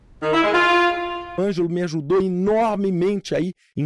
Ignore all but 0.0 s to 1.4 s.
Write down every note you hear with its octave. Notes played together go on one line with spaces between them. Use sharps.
D#3
E4
G#3
F4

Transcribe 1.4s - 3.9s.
Ângelo me ajudou enormemente aí em